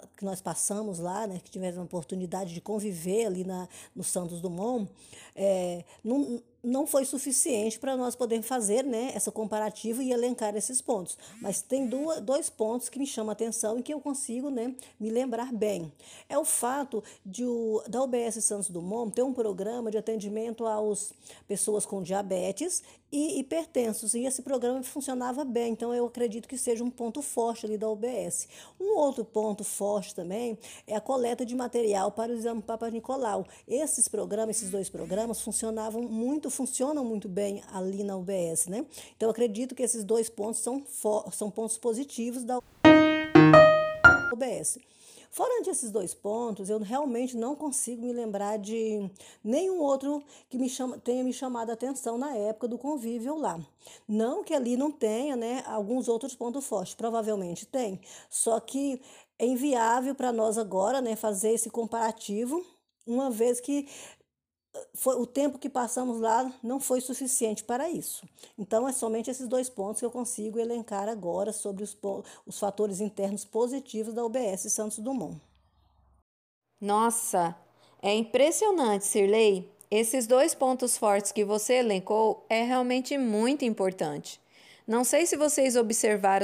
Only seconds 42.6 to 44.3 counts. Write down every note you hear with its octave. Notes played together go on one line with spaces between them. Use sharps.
D#4
D#3
D#5
F6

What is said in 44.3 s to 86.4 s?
UBS. Fora esses dois pontos, eu realmente não consigo me lembrar de nenhum outro que me chama, tenha me chamado a atenção na época do convívio lá. Não que ali não tenha né, alguns outros pontos fortes, provavelmente tem, só que é inviável para nós agora né, fazer esse comparativo, uma vez que foi, o tempo que passamos lá não foi suficiente para isso. Então, é somente esses dois pontos que eu consigo elencar agora sobre os, os fatores internos positivos da UBS Santos Dumont. Nossa, é impressionante, Sirley. Esses dois pontos fortes que você elencou é realmente muito importante. Não sei se vocês observaram